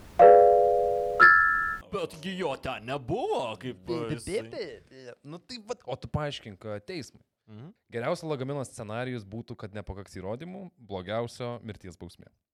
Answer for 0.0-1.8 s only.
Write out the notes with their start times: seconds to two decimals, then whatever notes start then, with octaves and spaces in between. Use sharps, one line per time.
0.19 G#4 B4 D5 F5
1.20 E6 F6 G#6 A6